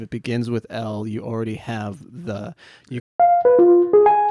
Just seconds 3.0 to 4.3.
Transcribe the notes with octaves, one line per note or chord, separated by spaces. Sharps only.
F5
B4
F4
G#4
G#5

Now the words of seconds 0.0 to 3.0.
it begins with L, you already have the. You